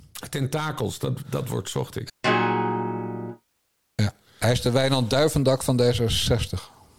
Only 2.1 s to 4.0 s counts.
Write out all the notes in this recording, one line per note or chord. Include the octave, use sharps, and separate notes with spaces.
A#2 F#3 G3 D#4 G#4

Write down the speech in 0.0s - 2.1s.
Tentakels, dat, dat woord zocht ik.